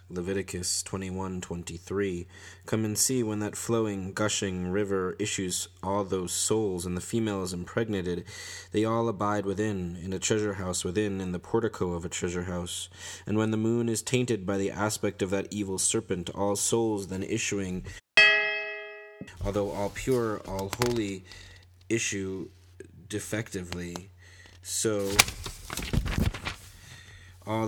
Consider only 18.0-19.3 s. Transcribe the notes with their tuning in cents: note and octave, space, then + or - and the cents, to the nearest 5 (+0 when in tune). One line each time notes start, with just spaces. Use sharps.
G#4 +0 E5 -45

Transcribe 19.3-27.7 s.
although all pure, all holy, issue defectively. So all